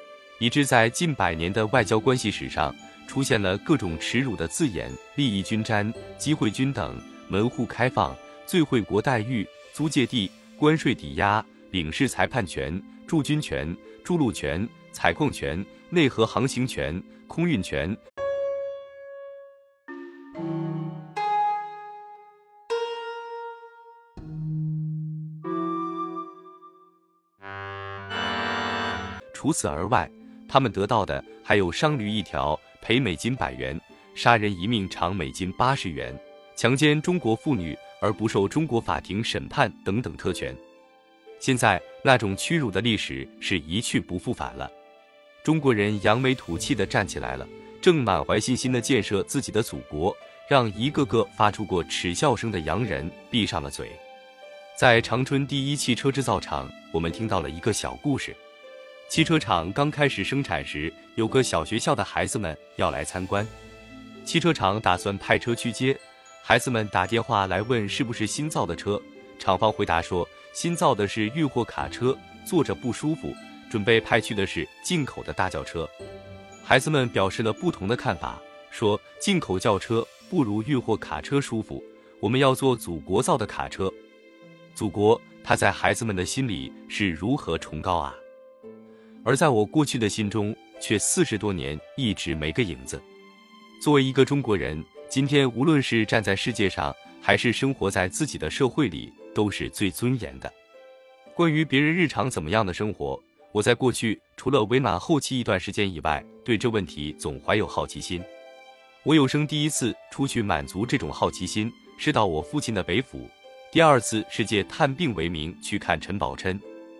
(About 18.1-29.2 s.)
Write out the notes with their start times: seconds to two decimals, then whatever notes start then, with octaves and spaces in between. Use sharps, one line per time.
18.18 C#5
19.88 C#4 F4
20.35 D#3 F#3 E4 D#5 A5
21.17 G#4
22.70 A#4
24.17 D#3
25.44 F3 E4 F#4 D6
27.40 G2
28.09 E2 G2 A#3 A4 F#6